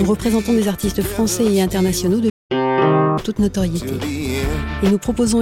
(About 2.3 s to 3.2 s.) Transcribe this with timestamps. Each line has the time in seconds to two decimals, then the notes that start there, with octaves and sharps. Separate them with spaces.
2.51 C3
2.78 D#3 G3